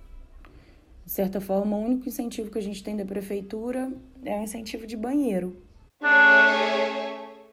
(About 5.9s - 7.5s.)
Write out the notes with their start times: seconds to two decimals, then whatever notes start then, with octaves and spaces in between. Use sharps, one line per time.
6.03 A3 C#4 D4 G#4 C#5 E5